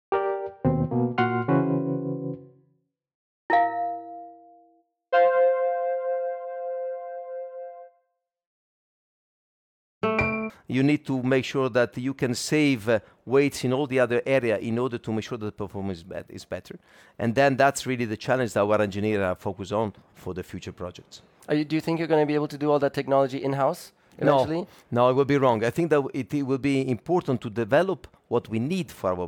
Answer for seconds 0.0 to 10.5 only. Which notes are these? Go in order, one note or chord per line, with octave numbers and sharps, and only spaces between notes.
G4 A#4 D5
D#2 B2 C4
B2 A#3
A#2 F#4 F#5 C6 F6
C#3 E3 C#4 F#4 B4 C5
E4 A#4 F5
C5 F5
A3
D7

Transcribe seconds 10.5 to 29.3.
You need to make sure that you can save uh, weights in all the other area in order to make sure that the performance is, is better. And then that's really the challenge that our engineers are focused on for the future projects. You, do you think you're going to be able to do all that technology in house No. eventually? No, it will be wrong. I think that it, it will be important to develop what we need for our